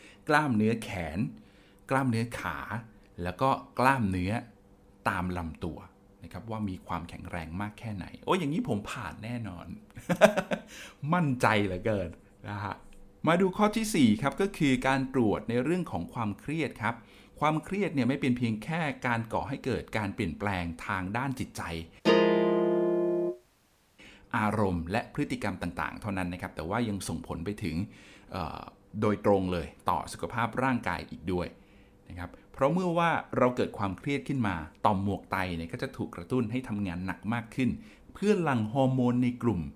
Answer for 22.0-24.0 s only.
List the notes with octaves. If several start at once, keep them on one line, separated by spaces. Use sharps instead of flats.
F3 G#3 E4 F4 G#4 A#4